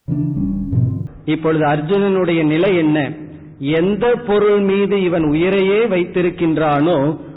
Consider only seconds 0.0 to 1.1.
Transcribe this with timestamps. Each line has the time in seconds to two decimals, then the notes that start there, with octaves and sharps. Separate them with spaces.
0.08 C#3 E3 G3 D4
0.36 D1 G3 C#4
0.71 G#2 B2 F3 C4
0.90 D3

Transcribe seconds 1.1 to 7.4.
இப்பொழுது அர்ஜுனனுடைய நிலை என்ன? எந்த பொருள் மீது இவன் உயிரையே வைத்திருக்கின்றானோ